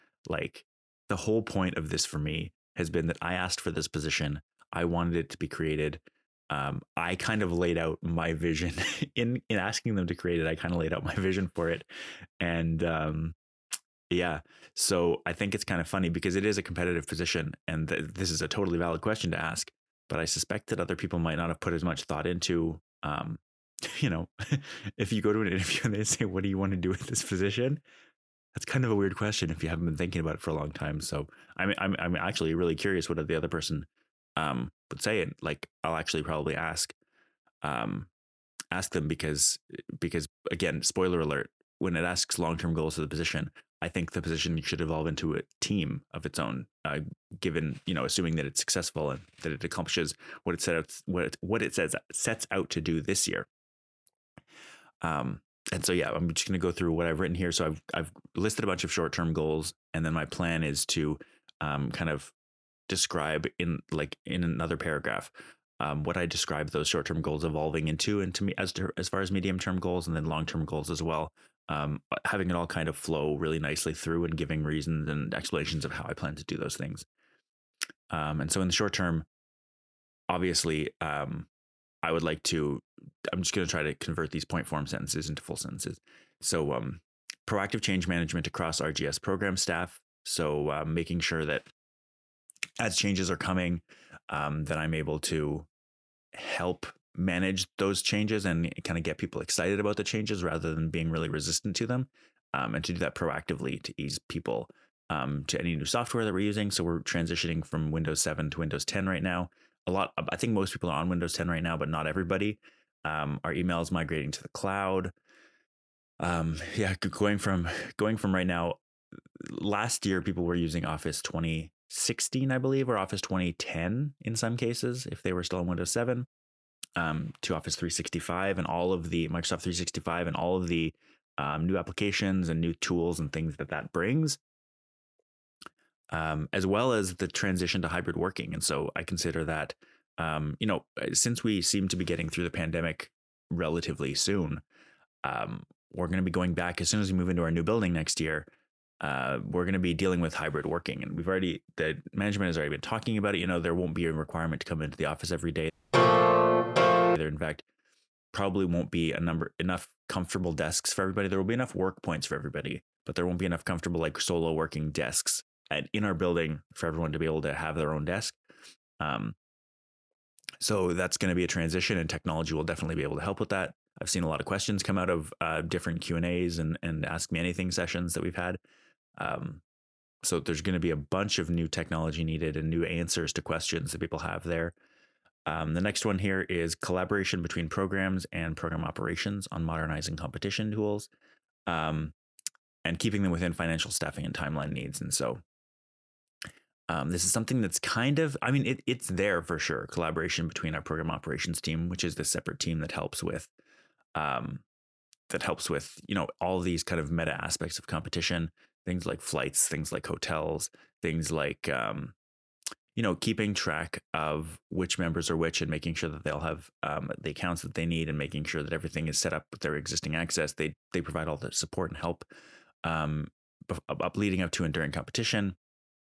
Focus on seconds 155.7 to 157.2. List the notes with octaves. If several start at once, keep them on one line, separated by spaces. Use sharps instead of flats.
A#2 F3 A3
A#2 F3 A3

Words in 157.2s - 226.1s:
There, in fact, probably won't be a number enough comfortable desks for everybody. There will be enough work points for everybody, but there won't be enough comfortable like solo working desks at, in our building for everyone to be able to have their own desk. Um, so that's going to be a transition, and technology will definitely be able to help with that. I've seen a lot of questions come out of uh, different Q and A's and and Ask Me Anything sessions that we've had. Um, so there's going to be a bunch of new technology needed and new answers to questions that people have there. Um, the next one here is collaboration between programs and program operations on modernizing competition tools um, and keeping them within financial staffing and timeline needs. And so um, this is something that's kind of, I mean, it, it's there for sure. Collaboration between our program operations team, which is the separate team that helps with, um, that helps with, you know, all these kind of meta aspects of competition, things like flights, things like hotels, things like, um, you know, keeping track of which members are which and making sure that they'll have um, the accounts that they need and making sure that everything is set up with their existing access. They they provide all the support and help um, up leading up to and during competition.